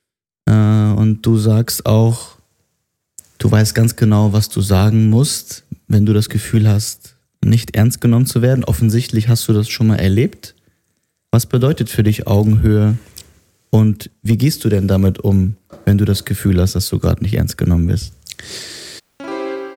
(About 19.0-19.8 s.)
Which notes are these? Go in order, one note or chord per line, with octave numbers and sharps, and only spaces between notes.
C#4 E4 G4 C5